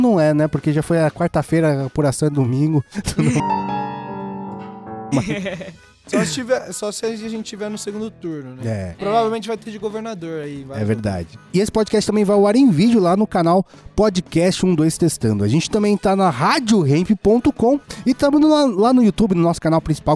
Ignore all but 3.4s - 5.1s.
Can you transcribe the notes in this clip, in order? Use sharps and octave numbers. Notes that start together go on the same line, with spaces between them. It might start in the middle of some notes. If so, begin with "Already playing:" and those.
Already playing: D3 G3 A#5
A5
D3 G#5
G3
A2
A2